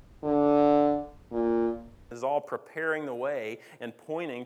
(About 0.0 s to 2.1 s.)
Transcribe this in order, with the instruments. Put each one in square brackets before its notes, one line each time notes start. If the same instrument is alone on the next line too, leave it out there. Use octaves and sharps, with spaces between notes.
[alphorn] D3
A#2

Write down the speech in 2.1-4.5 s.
is all preparing the way and pointing